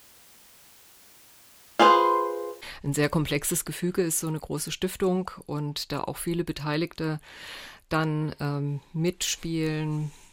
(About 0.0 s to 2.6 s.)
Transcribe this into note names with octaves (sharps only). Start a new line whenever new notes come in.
F4 G#4 B4 C5